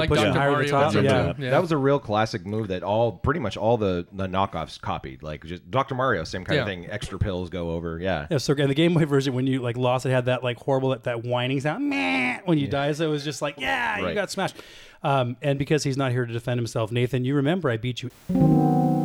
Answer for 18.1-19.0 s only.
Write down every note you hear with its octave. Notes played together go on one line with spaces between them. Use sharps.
F#3
C4
D#3
C4
B3